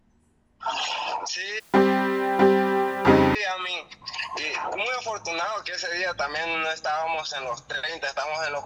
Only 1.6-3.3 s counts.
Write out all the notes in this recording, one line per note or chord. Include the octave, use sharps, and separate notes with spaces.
G3 C4 G4
G3 C4 G4
F2 C#3 G3 C4 D#4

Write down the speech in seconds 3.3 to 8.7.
a mí, y muy afortunado que ese día también no estábamos en los 30, estábamos en los